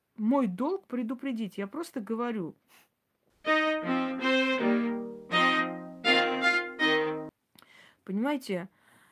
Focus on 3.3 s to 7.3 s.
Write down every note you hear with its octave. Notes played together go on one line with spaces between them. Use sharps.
D#4 D#5
F3 C4
C4 C5
D#3 G3 A#3
F3 C4 D#4 D#5
D#3 C4 F4 F5
F4 F5
D#3 C4 D#4 D#5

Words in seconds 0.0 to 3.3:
Мой долг предупредить. Я просто говорю.